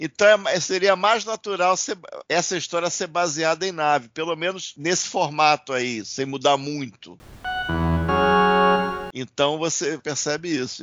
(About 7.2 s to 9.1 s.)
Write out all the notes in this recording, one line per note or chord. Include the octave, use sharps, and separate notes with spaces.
F#5
E2
F#3 C#4 G#4 F6